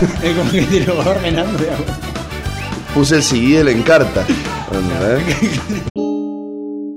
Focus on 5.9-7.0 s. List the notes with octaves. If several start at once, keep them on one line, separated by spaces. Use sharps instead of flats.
G#3 D4 G#4